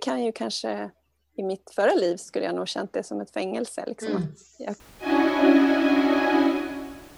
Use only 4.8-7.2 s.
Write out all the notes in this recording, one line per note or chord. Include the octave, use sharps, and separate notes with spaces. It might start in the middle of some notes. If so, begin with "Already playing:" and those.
C#4 D4 E4 F#4 D#5 G#5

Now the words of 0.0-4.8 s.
kan ju kanske, i mitt förra liv skulle jag nog känt det som ett fängelse. Liksom, mm. jag